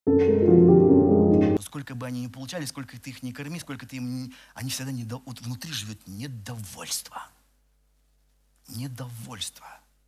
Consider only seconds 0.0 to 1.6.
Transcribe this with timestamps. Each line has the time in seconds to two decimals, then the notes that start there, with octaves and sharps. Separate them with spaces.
0.07 F#2 A4
0.27 G#3 A#4
0.42 F4
0.48 F3 F#4
0.68 D3 G4
0.89 F#2
1.09 G#3
1.30 G#2